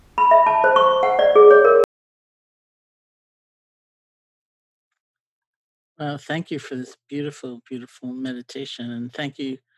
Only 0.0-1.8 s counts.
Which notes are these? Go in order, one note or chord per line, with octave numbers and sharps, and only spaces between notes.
B5
E5
A5
C5
C#6
F#5
D5
G#4
C#5
A#4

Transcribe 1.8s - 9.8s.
Well, thank you for this beautiful, beautiful meditation. And thank you